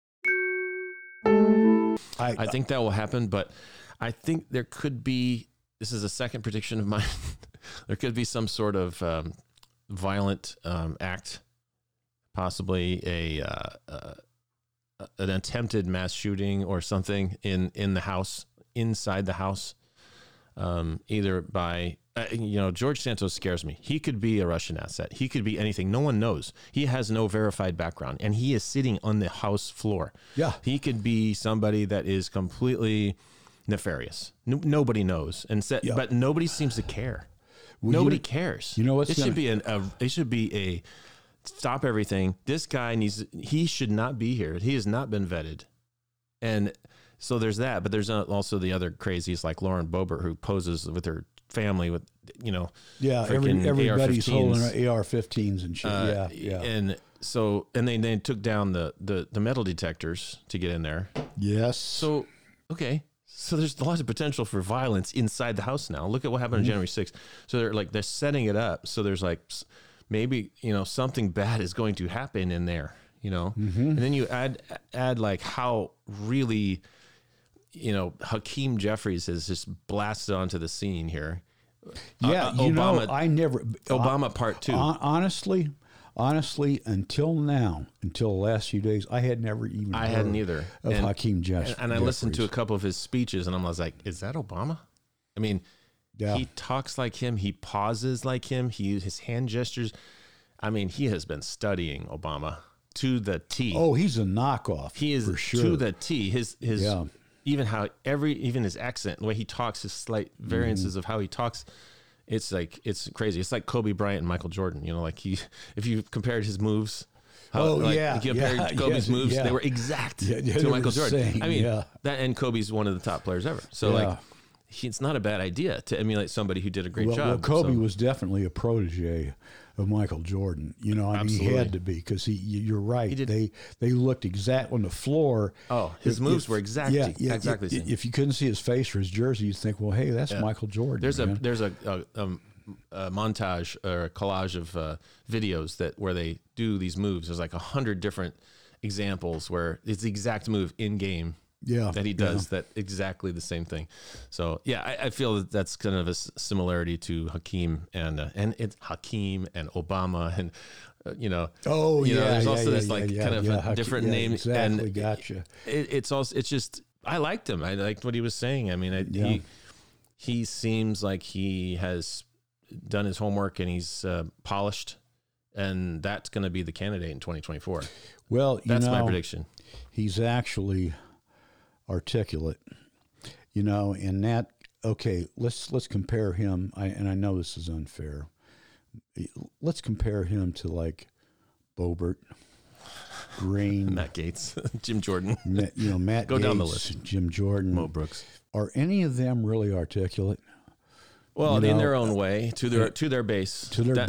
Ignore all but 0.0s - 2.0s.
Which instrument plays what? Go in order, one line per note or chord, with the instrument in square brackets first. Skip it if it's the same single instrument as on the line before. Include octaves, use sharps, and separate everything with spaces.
[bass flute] F#4 [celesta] G6 C#7
[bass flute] G#3 [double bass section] A3 [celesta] G4 [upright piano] A4
[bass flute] E4